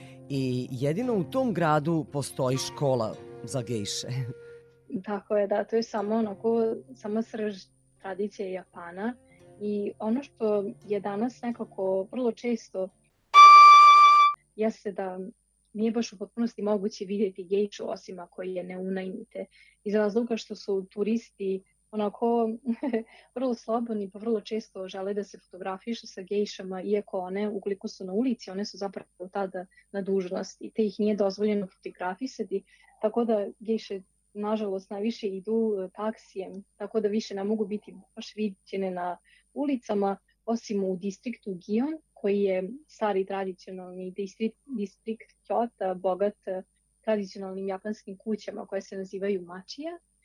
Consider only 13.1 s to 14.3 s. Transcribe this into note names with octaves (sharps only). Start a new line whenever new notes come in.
D6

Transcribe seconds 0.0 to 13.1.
i jedino u tom gradu postoji škola za gejše. Tako je, da, to je samo onako, samo srž tradicije Japana i ono što je danas nekako vrlo često